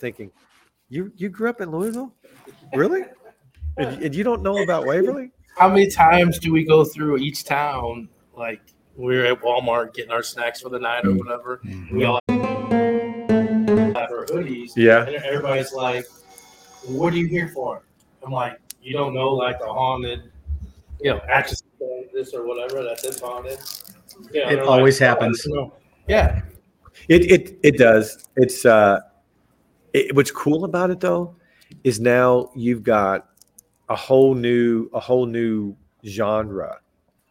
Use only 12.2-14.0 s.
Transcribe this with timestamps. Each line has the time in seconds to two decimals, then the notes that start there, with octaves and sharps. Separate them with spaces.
12.29 B3
12.43 C4
12.71 A#3
13.29 A3
13.68 G#3
13.77 A3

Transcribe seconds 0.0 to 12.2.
thinking, you you grew up in Louisville, really? And, and you don't know about Waverly? How many times do we go through each town? Like we're at Walmart getting our snacks for the night or mm-hmm. whatever. We all